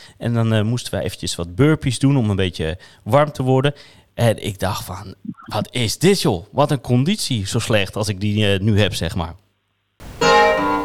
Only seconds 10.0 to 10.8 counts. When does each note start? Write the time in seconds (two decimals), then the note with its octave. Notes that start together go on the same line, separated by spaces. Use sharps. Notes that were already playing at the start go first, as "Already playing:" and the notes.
10.21 G#3 C4 A#4
10.57 G2